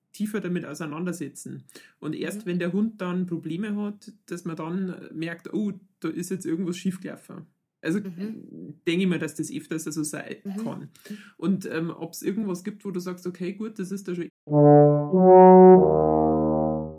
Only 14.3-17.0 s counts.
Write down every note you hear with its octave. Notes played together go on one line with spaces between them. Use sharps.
D3
F#3
D#2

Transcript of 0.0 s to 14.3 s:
tiefer damit auseinandersetzen. Und erst mhm. wenn der Hund dann Probleme hat, dass man dann merkt, oh, da ist jetzt irgendwas schiefgelaufen. Also mhm. denke ich mir, dass das öfters so sein mhm. kann. Und ähm, ob es irgendwas gibt, wo du sagst, okay, gut, das ist da schon